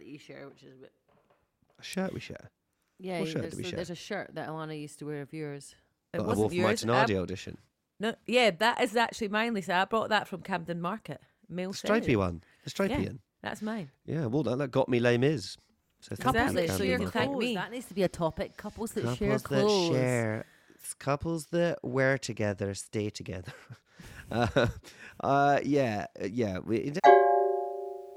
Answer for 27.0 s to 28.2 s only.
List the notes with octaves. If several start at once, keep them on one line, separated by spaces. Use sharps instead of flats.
F#4 G4 C#5 D5 F5 G#5